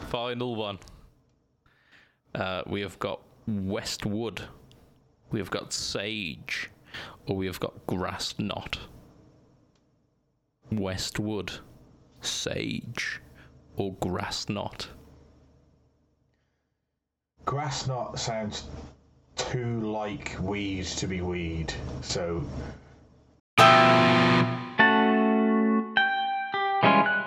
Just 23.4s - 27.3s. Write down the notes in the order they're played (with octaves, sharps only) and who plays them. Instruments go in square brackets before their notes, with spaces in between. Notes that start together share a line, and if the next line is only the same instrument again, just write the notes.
[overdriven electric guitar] B2 F3 [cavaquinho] E5 G5 D#6
[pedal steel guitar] A3 C#4 F#4 A5
G5
G4
E3 G3 G#3 C#4 F4
F#6